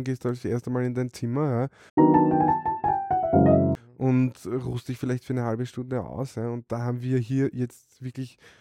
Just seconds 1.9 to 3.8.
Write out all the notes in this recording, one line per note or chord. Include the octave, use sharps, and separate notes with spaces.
D#3 F#3 B3 D4 A#5
A5
G5
G#5
A5
A5
G#5
G5
F#5
E5
F#2 C#3 E3 G#3 C4 F5
D#5
E5